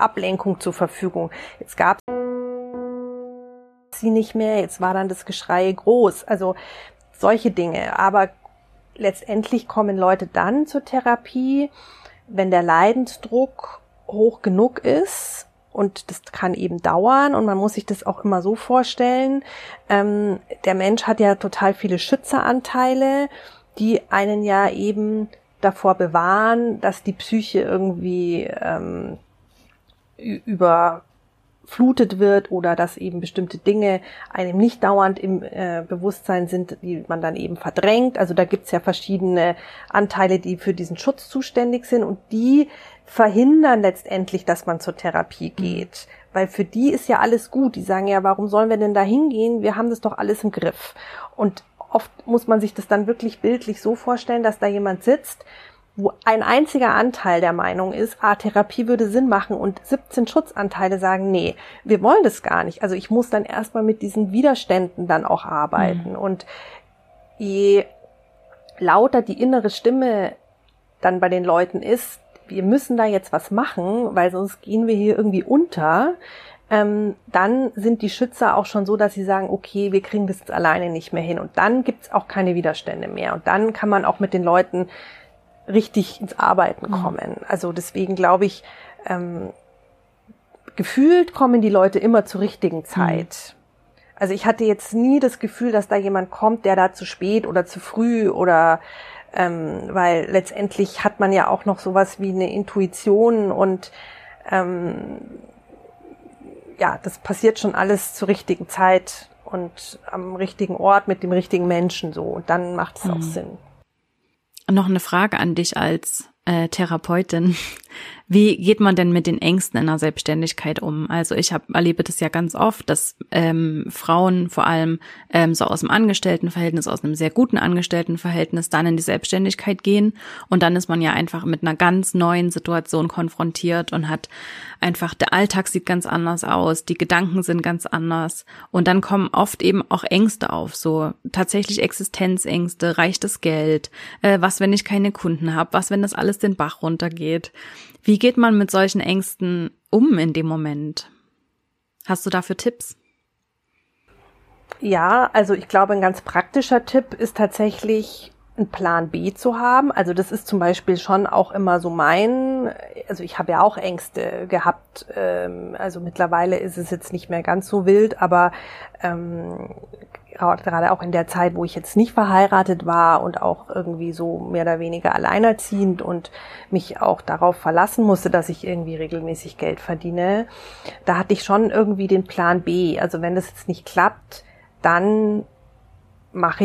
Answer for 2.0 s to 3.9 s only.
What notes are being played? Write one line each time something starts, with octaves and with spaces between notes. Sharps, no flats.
B3
B3